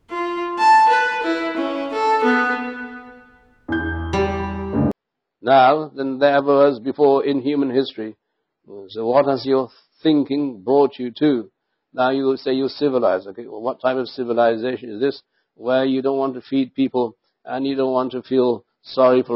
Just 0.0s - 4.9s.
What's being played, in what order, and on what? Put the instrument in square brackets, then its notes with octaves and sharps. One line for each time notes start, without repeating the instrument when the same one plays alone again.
[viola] F4
A5
B4
E4
C#4
A4
B3
[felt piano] E2 G6
[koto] G3
[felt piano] F#1 D2 G2